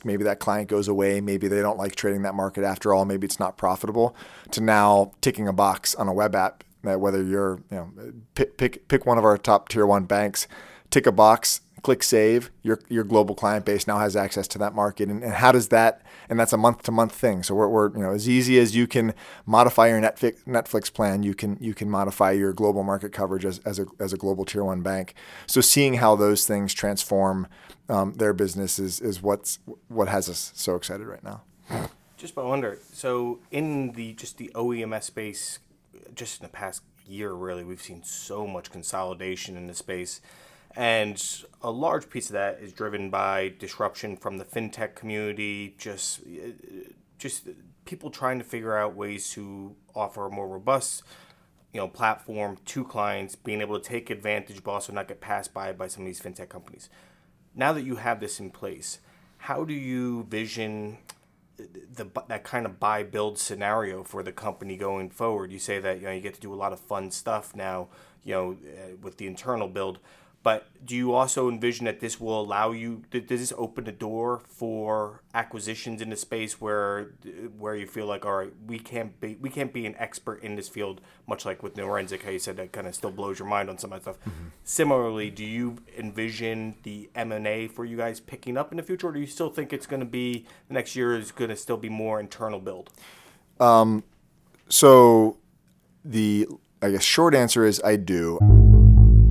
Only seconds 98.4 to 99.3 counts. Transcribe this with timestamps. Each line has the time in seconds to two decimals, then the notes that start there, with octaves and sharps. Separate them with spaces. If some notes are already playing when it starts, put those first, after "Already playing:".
Already playing: G#2
98.49 A1
98.73 A1
98.97 A1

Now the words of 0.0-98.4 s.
Maybe that client goes away. Maybe they don't like trading that market after all. Maybe it's not profitable. To now ticking a box on a web app that whether you're you know pick pick pick one of our top tier one banks, tick a box, click save. Your your global client base now has access to that market. And, and how does that? And that's a month to month thing. So we're, we're you know as easy as you can modify your Netflix Netflix plan, you can you can modify your global market coverage as, as a as a global tier one bank. So seeing how those things transform um, their business is, is what's what has us so excited right now. Just I wonder. So in the just the OEMS space, just in the past year, really, we've seen so much consolidation in the space, and a large piece of that is driven by disruption from the fintech community. Just just people trying to figure out ways to offer a more robust you know platform to clients being able to take advantage but also not get passed by by some of these fintech companies now that you have this in place, how do you vision the that kind of buy build scenario for the company going forward? You say that you know you get to do a lot of fun stuff now, you know, uh, with the internal build. But do you also envision that this will allow you? Does this open the door for acquisitions in the space where where you feel like, all right, we can't be we can't be an expert in this field, much like with Neurensic, how you said that kind of still blows your mind on some of that stuff. Mm-hmm. Similarly, do you envision the M and A for you guys picking up in the future, or do you still think it's going to be the next year is going to still be more internal build? Um, so the I guess short answer is I do.